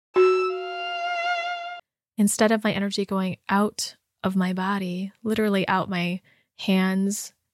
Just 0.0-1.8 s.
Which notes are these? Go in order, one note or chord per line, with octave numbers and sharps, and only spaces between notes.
F#4 E6
F5